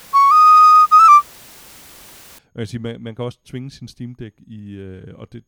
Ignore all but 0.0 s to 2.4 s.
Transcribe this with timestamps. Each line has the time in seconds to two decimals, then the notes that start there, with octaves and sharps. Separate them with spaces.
0.14 C#6
0.31 D#6
0.91 D#6
0.99 E6
1.08 D6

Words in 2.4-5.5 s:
Jeg kan sige, man, man kan også tvinge sin Steam Deck i, øh, og det,